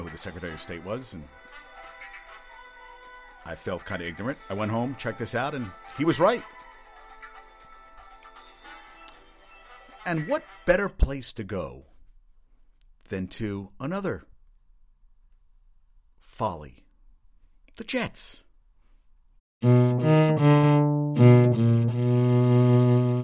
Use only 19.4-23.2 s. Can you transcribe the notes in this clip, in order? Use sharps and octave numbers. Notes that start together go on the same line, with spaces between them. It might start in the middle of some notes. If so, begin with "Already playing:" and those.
B2
D#3
D3
B2
A#2
B2